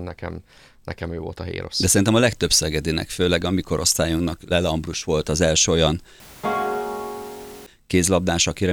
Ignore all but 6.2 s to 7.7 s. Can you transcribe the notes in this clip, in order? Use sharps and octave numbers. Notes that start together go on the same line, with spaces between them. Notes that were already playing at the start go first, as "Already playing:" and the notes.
G#3 A#3 C#4 F#4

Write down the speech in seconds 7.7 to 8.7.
kézlabdás, akire